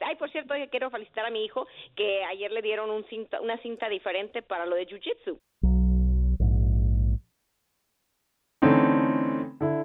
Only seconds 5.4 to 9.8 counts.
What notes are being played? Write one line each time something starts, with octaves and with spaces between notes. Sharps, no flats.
B1 F#3
A#1 G#2
D3 E3 A3 C4 C#4 D#4
D3 E4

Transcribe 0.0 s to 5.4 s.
Ay, por cierto, yo quiero felicitar a mi hijo que ayer le dieron un cinta, una cinta diferente para lo de Jiu-Jitsu.